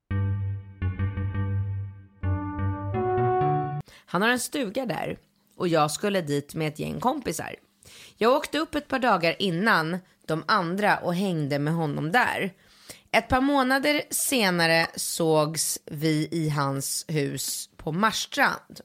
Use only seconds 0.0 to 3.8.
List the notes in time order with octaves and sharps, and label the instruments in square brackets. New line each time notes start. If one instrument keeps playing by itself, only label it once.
[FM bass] G2
F#2
G2
G2
G2
[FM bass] F#2 [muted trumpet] D4
[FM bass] G2
[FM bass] A2 [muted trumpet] F#4
[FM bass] A#2
D3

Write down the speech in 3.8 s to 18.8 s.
Han har en stuga där och jag skulle dit med ett gäng kompisar. Jag åkte upp ett par dagar innan de andra och hängde med honom där. Ett par månader senare sågs vi i hans hus på Marstrand.